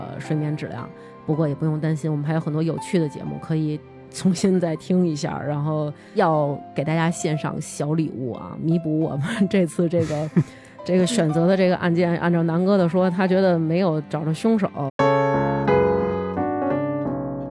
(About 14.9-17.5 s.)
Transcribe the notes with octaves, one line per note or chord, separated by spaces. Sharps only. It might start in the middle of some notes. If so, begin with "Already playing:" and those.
C#3 A4 C#5
C#2
F#2 G#4 B4
F#2
G#1 D4 F#4
C#4
C#3 D4
B1 C#4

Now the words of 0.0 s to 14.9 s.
睡眠质量。不过也不用担心，我们还有很多有趣的节目可以重新再听一下。然后要给大家献上小礼物啊，弥补我们 这次这个这个选择的这个案件。按照南哥的说，他觉得没有找着凶手，